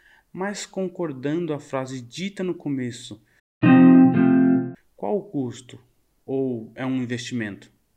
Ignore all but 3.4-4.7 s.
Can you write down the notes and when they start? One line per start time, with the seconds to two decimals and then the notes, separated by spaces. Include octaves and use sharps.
3.63 C3 F3 C4 D#4
4.14 C3 F3 A3